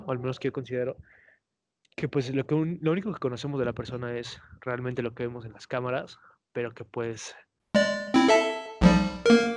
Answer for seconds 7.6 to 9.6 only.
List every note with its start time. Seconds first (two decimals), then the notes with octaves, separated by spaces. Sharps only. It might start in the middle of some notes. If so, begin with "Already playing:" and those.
7.75 G#3 D5
8.14 C4 E4
8.28 A4 E5 A5
8.81 B1 F3 G3
9.26 A#3 A#4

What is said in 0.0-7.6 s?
o al menos que yo considero, que pues lo, que lo único que conocemos de la persona es realmente lo que vemos en las cámaras, pero que pues